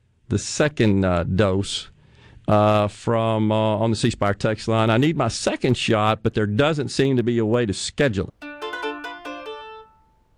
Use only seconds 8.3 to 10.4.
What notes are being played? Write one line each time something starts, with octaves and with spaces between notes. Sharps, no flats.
D4
F4 A4
B4
D4 A4
F4 B4
D4 C5
A4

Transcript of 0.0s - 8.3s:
the second uh, dose. uh, from on the C Spire text line. I need my second shot, but there doesn't seem to be a way to schedule